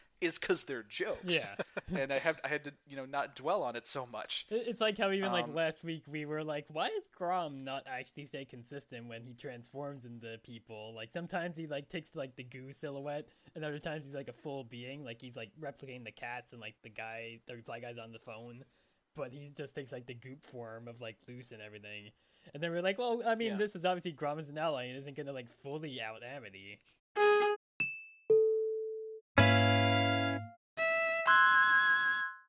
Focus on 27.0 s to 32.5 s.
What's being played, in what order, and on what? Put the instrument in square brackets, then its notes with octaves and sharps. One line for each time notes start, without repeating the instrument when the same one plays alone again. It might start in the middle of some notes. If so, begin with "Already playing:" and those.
[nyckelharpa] G#4
[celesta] E7
A4
[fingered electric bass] G#2 A#3 [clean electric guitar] C#4 E4 B4 [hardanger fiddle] F5
[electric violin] E5
[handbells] C6 E6 F#6 [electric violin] G#6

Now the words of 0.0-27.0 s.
is because they're jokes Yeah. and i have i had to you know not dwell on it so much It's like how even like Um, last week we were like, why is Grom not actually stay consistent when he transforms into people? Like sometimes he like takes like the goo silhouette, and other times he's like a full being, like he's like replicating the cats and like the guy, the reply guy's on the phone, but he just takes like the goop form of like Luz and everything. And then we're like, well, I mean, Yeah. this is obviously Grom is an ally and isn't gonna like fully out Amity